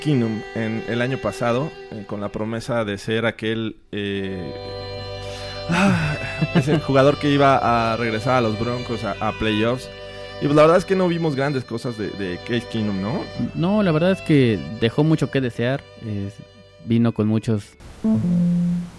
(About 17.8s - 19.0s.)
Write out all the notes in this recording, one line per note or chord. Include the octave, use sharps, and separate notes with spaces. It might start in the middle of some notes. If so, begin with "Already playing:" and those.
A3
A2
F3